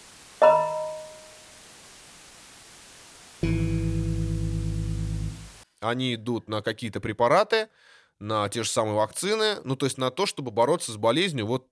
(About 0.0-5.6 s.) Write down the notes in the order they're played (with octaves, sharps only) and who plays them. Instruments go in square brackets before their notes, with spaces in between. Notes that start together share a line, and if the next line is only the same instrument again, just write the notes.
[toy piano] D#5 A#5 B5
[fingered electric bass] G#1 E3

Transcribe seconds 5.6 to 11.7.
они идут на какие-то препараты, на те же самые вакцины, ну, то есть на то, чтобы бороться с болезнью вот,